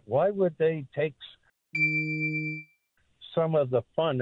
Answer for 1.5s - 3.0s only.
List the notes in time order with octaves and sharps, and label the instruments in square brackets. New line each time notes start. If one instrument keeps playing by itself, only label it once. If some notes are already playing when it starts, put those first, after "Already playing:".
[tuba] D#3 [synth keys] D7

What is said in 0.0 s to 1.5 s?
Why would they take